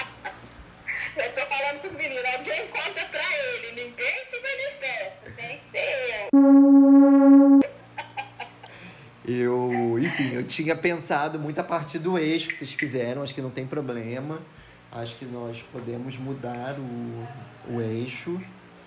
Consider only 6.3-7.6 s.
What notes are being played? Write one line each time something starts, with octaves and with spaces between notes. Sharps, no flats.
C#4